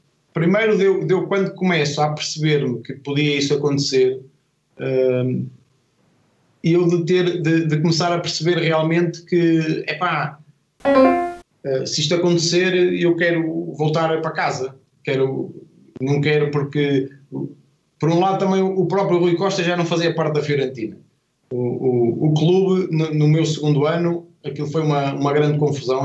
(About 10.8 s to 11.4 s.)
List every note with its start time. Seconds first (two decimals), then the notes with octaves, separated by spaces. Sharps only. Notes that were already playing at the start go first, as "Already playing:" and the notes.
10.85 C#4
10.95 C4
11.04 F4